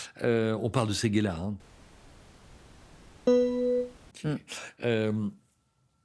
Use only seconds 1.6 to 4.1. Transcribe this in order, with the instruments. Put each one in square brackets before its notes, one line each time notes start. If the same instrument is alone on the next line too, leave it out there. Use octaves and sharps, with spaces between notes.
[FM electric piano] B3 B4